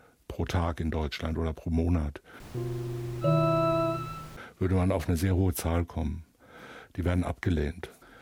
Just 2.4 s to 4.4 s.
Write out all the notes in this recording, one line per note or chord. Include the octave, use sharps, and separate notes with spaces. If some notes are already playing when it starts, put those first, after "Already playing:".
B2 F4
D#3 E4 E6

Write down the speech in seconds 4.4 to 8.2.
würde man auf eine sehr hohe Zahl kommen. Die werden abgelehnt.